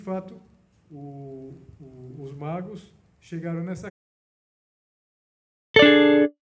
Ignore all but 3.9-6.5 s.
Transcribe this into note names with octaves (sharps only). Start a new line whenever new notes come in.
D4 G#4 A4 D5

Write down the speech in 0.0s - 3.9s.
fato o, o, os magos chegaram nessa